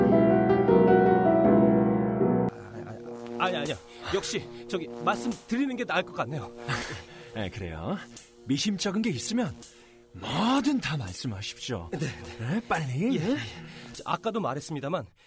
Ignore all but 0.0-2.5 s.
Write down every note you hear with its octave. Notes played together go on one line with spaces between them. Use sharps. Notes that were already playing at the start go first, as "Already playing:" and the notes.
Already playing: C#2 B2 F#3 G4
E4
F#4
G4
C#2 B2 F#3 A#4
F#4
F#4
E4
C#2 B2 F#3 E4
B2 F#3